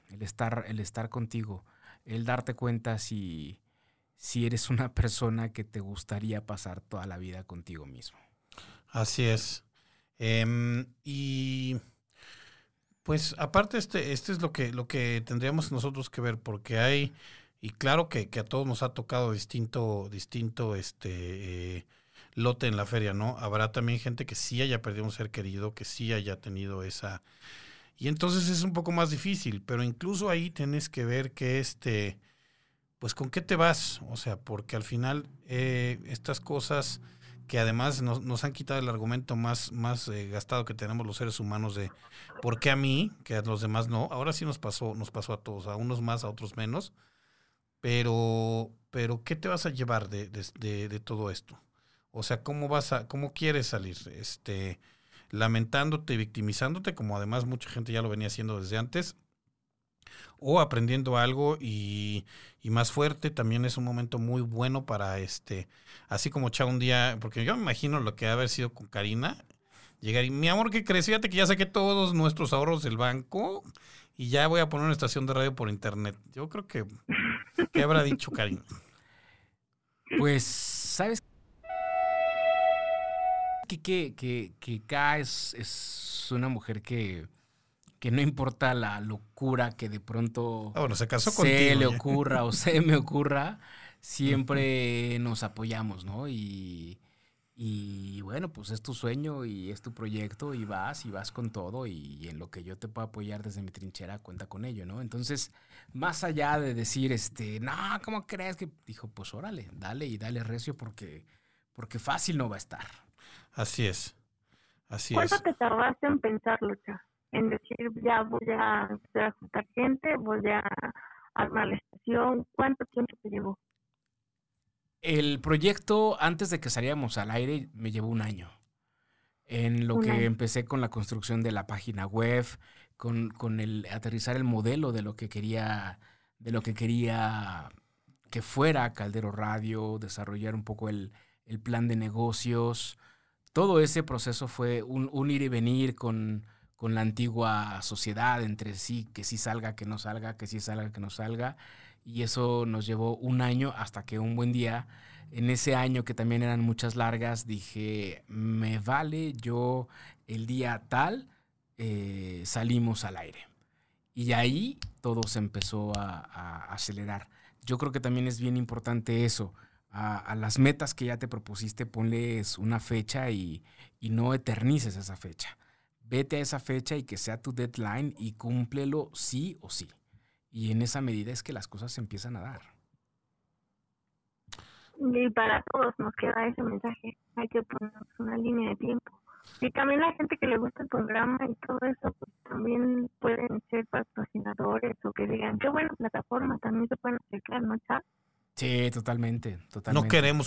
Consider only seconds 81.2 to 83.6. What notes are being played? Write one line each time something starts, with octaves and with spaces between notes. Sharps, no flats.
E5 F#5